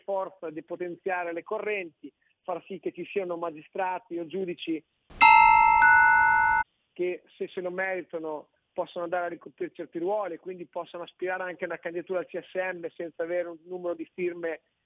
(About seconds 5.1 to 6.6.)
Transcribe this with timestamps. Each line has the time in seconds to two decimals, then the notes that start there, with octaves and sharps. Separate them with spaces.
5.21 A5 A#5 E6 C7 E7
5.82 F#6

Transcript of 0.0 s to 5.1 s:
forza, di potenziare le correnti, far sì che ci siano magistrati o giudici